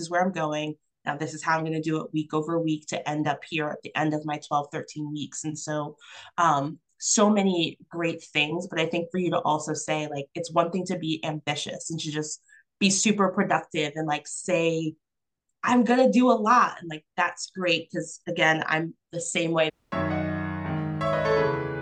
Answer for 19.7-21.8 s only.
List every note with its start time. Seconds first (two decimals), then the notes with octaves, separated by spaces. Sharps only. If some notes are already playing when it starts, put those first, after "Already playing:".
19.92 F#2 D#3 C#5 E5
20.10 D#5 F#5
20.65 G#2 D#3
21.01 C#5 E5
21.13 B4 D#5
21.25 A4 C#5
21.37 E2 C#3 E3 G#4 B4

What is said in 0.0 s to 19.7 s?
is where I'm going. Now, this is how I'm going to do it week over week to end up here at the end of my 12, 13 weeks. And so, um, so many great things. But I think for you to also say, like, it's one thing to be ambitious and to just be super productive and like say, I'm gonna do a lot. And like that's great because again, I'm the same way.